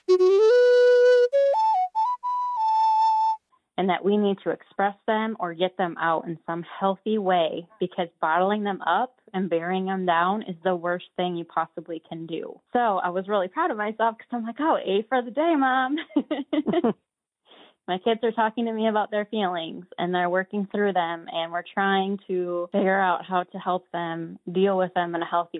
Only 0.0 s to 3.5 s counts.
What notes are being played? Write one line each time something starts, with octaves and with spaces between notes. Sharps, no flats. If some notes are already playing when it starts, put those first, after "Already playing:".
F#4
F#4
G4
A4
B4
C#5
A5
F#5
A5
B5
B5
A5